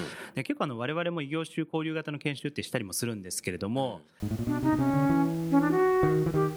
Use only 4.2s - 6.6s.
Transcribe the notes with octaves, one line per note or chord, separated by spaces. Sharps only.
G#2
A2
A#2
B2 D4
C3 D#4
B2
C3 C#4
D3
E3
C#4
D4
F#4
D#3
E3
D#3 G4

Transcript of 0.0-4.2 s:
で結構あの我々も異業種交流型の研修ってしたりもするんですけれども、